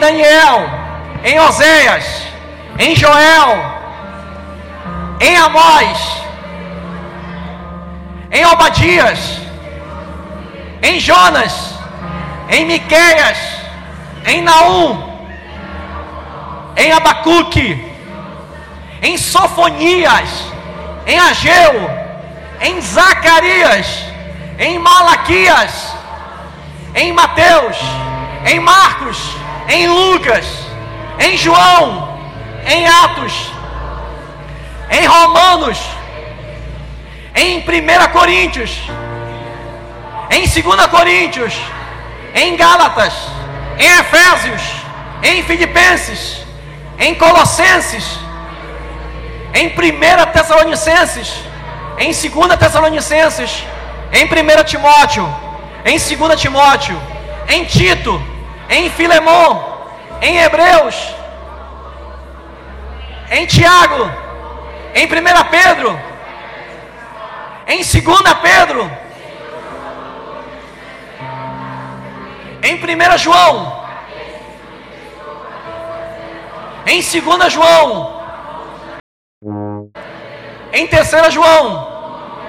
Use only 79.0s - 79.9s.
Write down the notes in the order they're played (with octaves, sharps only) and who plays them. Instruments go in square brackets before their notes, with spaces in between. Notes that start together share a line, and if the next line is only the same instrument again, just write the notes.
[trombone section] G#2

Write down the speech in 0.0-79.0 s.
Daniel, em Oséias, em Joel, em Amós, em Obadias, em Jonas, em Miqueias, em Naum, em Abacuque, em Sofonias, em Ageu, em Zacarias, em Malaquias, em Mateus, em Marcos, em Lucas, em João, em Atos, em Romanos, em 1 Coríntios, em 2 Coríntios, em Gálatas, em Efésios, em Filipenses, em Colossenses, em 1 Tessalonicenses, em 2 Tessalonicenses, em 1 Timóteo, em 2 Timóteo, em Tito, em Filemão, em Hebreus, em Tiago, em 1 Pedro, em 2 Pedro, em 1 João, em 2 João,